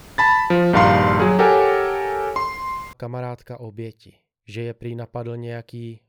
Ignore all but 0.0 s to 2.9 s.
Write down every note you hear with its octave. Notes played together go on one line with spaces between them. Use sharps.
A5 B5 A6
F3
A#1 G2 D#3 F5 A#5 C6
F#3 G#4
G4 A4 A#4 C#5 F#5 G#5
C6